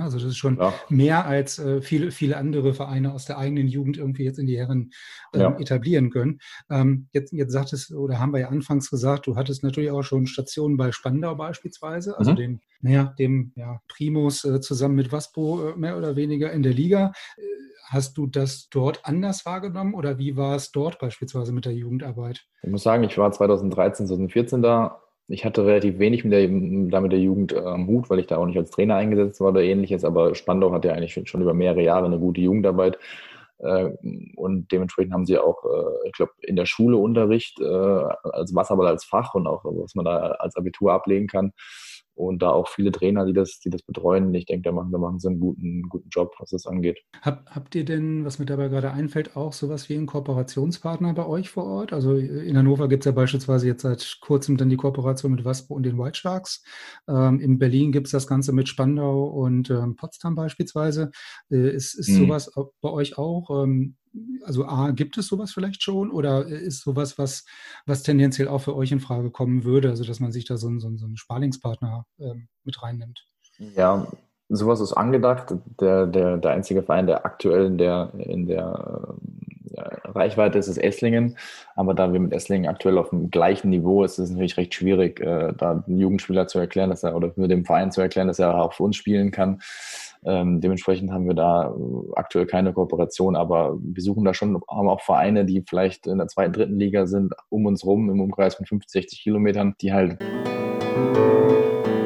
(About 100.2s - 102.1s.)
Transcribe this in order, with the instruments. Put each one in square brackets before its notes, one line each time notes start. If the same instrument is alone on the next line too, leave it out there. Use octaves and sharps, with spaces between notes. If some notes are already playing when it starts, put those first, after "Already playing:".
Already playing: [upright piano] A2 [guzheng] G3
[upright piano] B2
[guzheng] B3
[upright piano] A2
[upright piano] A2 [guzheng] B3
[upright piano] C3
B2
[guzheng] A2
[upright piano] B2
C3
[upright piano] B2 [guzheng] B3
[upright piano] A2 [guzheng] G3